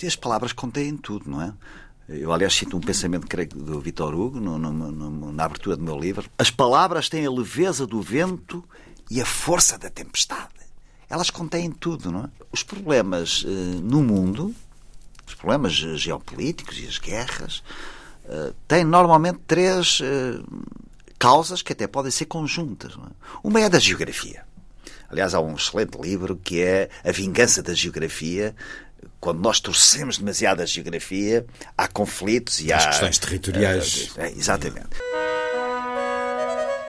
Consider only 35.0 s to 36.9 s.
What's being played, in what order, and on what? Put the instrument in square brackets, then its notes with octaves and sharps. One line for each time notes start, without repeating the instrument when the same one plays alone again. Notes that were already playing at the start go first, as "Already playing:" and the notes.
Already playing: [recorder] B4
[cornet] D#4
B3
[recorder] C#5
D#5
E5
D#5
C#5